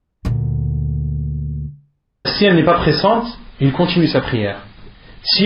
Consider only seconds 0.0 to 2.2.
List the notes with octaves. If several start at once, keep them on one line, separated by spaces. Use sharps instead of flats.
D2 A#2